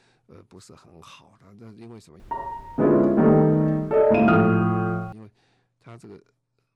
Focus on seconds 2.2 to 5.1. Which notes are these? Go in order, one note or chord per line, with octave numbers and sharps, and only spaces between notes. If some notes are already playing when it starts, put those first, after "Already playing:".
A#5
D3 G#3 B3 C#4 E4 F4
D#3 G3 A3 B3 D#4
A4 D5 D#5
D2 G#2 E4 F5 D#7
A2 F3 D#6 F6